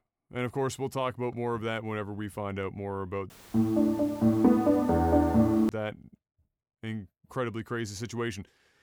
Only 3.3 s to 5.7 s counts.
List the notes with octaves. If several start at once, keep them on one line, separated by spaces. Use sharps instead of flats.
A2
D4
D4
A2
B3
D4
E2
D4
A2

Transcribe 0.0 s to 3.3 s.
and of course we'll talk about more of that whenever we find out more about